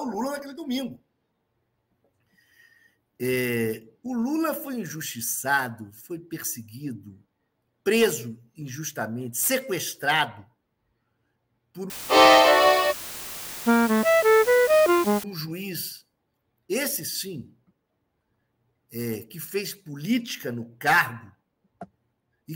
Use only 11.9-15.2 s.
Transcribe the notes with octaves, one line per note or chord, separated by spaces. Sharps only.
D#4 G4 A4 C5 D#5 E5
F#4 D5
A#3
A3
E5
A4
B4
D#5
F4
G#3